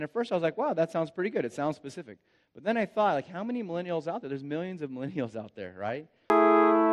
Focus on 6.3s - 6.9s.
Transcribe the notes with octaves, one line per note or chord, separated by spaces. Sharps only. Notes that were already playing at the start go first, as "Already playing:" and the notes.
Already playing: A3 E4 G#4